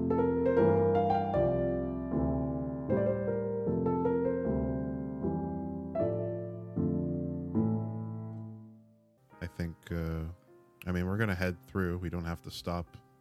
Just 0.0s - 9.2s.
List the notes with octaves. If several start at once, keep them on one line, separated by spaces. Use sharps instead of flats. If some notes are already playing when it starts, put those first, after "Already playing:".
Already playing: F2 C3 F3 A3
A4
A#4
C5
G2 E3 A3 A#4
A#4
F5
G5
F5
C2 C3 F3 D5
D2 C3 E3 A3
A2 G3 C5
D5
C5
A#4
F2 C3 F3 A3 A4
A4
A#4
C5
D2 C3 G3
F2 E3 G3
E5
A2 F3 A3 D5
F2 D3 F3 A3
A2 E3 A3